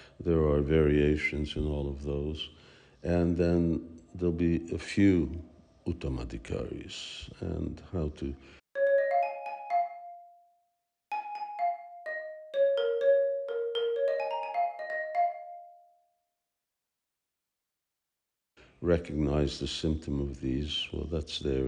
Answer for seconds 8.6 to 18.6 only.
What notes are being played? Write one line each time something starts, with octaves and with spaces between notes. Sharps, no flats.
C#5
C#5
D#5
F5
G#5
G#5
F5
G#5
G#5
F5
D#5
C#5
A#4
C#5
A#4
A#4
C#5
D#5
G#5
A#5
G#5
F5
D#5
D#5
F5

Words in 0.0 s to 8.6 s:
there are variations in all of those. And then there'll be a few Uttamadhikaris, and how to